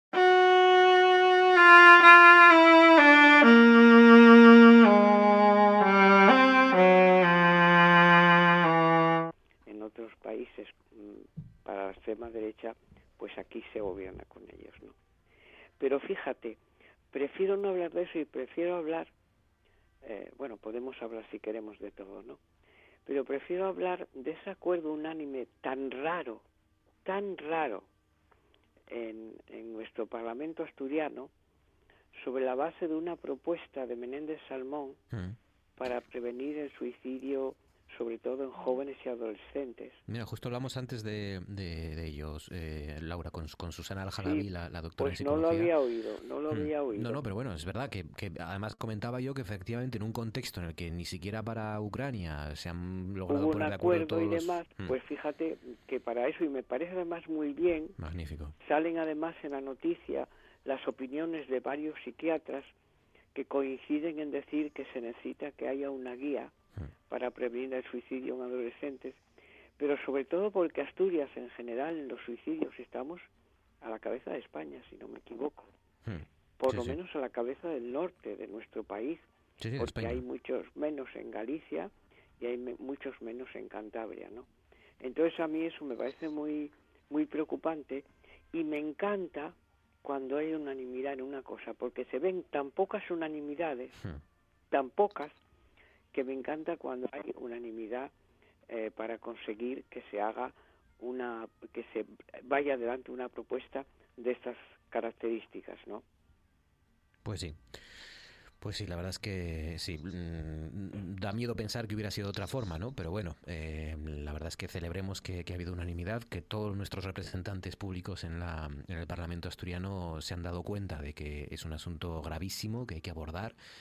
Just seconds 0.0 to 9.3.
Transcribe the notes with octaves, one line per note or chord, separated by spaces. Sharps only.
F#4
F4
F4
E4
D4
A#3
G#3
G3
C4
F#3
F3
E3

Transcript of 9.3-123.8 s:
en otros países mm, para la extrema derecha, pues aquí se gobierna con ellos, ¿no? Pero fíjate, prefiero no hablar de eso y prefiero hablar, eh, bueno, podemos hablar si queremos de todo, ¿no? Pero prefiero hablar de ese acuerdo unánime tan raro, tan raro en, nuestro Parlamento asturiano sobre la base de una propuesta de Menéndez Salmón mm. para prevenir el suicidio sobre todo en jóvenes y adolescentes. Mira, justo hablamos antes de, de, ellos, eh, Laura, con, con Susana Aljarabi, la, doctora pues en psicología. no lo había oído, no lo mm. había oído. No, no, pero bueno, es verdad que, que, además comentaba yo que efectivamente en un contexto en el que ni siquiera para Ucrania se han logrado poner de acuerdo todos y demás, mm. pues fíjate que para eso, y me parece además muy bien, Magnífico. salen además en la noticia las opiniones de varios psiquiatras que coinciden en decir que se necesita que haya una guía para prevenir el suicidio en adolescentes, pero sobre todo porque Asturias en general en los suicidios estamos a la cabeza de España, si no me equivoco. Hmm. Por lo menos a la cabeza del norte de nuestro país, porque hay muchos menos en Galicia y hay muchos menos en Cantabria, ¿no? Entonces a mí eso me parece muy muy preocupante y me encanta cuando hay unanimidad en una cosa, porque se ven tan pocas unanimidades, hmm. tan pocas, que me encanta cuando hay unanimidad eh, para conseguir que se haga una, que se vaya adelante una propuesta de estas características, ¿no? Pues sí. Pues sí, la verdad es que sí, mm, da miedo pensar que hubiera sido de otra forma, ¿no? Pero bueno, eh, la verdad es que celebremos que, ha habido unanimidad, que todos nuestros representantes públicos en, la, en el Parlamento asturiano se han dado cuenta de que es un asunto gravísimo que hay que abordar,